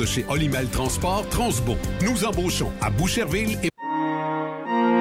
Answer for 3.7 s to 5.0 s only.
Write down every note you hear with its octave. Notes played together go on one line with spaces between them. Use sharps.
D#3 C#4 A#5
F3 A#3 A#5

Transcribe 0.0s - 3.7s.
chez Olimel Transport Transbo. Nous embauchons à Boucherville et